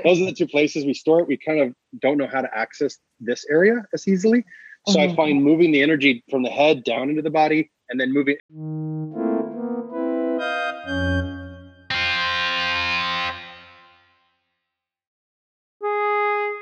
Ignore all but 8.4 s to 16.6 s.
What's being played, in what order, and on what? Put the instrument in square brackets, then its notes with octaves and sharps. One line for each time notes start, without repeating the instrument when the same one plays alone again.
[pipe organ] D#3
A3 A#3 C4 E4 F4
A#3 B3
C4 E4 B4
D#5 F5 D#6 G6
F2 C#4 G6
[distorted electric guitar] C4 F4
[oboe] G#4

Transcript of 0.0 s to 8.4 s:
Those are the two places we store it. We kind of don't know how to access this area as easily. So mm-hmm. i find moving the energy from the head down into the body and then moving